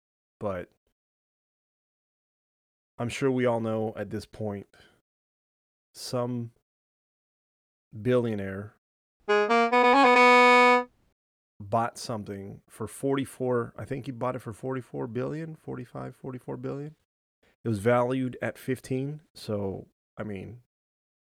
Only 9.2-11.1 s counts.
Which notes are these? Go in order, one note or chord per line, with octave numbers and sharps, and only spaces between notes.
G#3
A#3
B3
B3
C#4
B3
B3